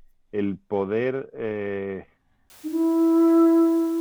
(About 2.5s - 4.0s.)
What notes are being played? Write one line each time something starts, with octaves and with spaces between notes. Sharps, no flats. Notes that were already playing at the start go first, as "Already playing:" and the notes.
D#4
E4